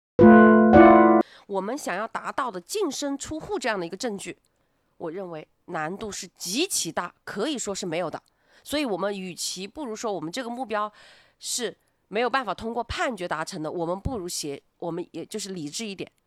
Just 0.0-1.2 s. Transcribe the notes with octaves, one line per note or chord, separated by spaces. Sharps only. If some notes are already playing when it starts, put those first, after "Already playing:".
A3 F4 B4
E4 F4 D5 F#5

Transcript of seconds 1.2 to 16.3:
我们想要达到的净身出户这样的一个证据，我认为难度是极其大，可以说是没有的。所以，我们与其不如说我们这个目标是没有办法通过判决达成的，我们不如写，我们也就是理智一点，